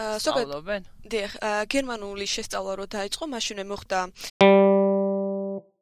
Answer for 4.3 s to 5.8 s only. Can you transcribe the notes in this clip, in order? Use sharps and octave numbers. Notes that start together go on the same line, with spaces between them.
G3